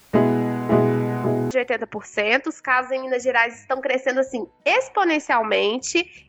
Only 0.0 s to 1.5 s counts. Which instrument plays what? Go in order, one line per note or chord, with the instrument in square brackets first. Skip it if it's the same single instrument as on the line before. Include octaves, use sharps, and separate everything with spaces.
[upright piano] B2 G#3 B3 E4 G#4
B2 G#3 B3 E4 G#4
B2 G#3 B3 E4 G#4